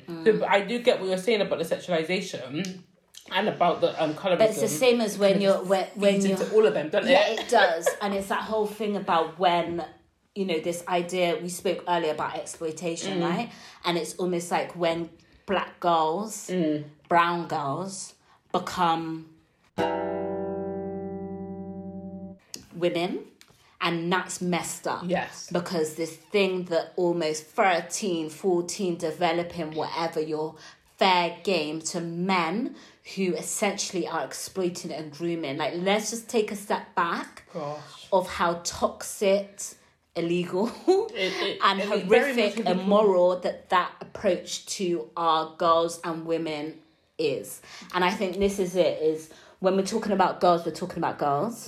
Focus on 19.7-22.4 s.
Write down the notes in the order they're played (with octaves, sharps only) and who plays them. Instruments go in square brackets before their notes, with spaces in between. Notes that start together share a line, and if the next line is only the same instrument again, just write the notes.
[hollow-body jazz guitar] F#2 E3 G3 E5 A#5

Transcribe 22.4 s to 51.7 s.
women, and that's messed up. Yes. because this thing that almost 13, 14 developing whatever your fair game to men who essentially are exploiting and grooming. Like, let's just take a step back Gosh. of how toxic, illegal, it- and it horrific illegal. immoral that that approach to our girls and women is. And I think this is it is when we're talking about girls, we're talking about girls.